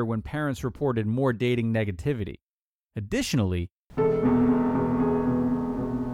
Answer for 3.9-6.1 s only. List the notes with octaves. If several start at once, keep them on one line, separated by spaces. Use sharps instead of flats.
E1 A4
E2 B2
E1
E2 B2
E1 G#4
E2 B2
E1
E2 B2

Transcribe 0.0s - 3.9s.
when parents reported more dating negativity. Additionally,